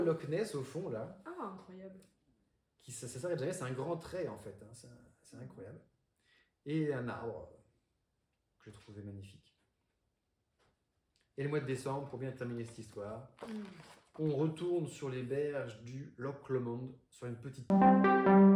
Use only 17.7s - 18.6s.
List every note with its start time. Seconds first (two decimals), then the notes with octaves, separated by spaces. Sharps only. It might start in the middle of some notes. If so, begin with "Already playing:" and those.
Already playing: G3
17.81 C4
18.04 G4
18.26 G3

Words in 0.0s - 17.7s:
Loch Ness au fond là, Ah, incroyable. qui ça, ça s'arrête jamais, c'est un grand trait en fait, hein, c'est c'est incroyable. Et un arbre que j'ai trouvé magnifique. Et le mois de décembre, pour bien terminer cette histoire, Mm. on retourne sur les berges du Loch Lomond, sur une petite